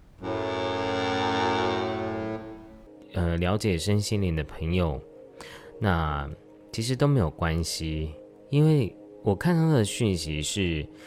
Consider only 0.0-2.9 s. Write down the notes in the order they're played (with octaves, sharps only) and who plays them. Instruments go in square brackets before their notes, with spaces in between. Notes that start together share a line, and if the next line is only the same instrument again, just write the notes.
[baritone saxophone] F#2 [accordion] A2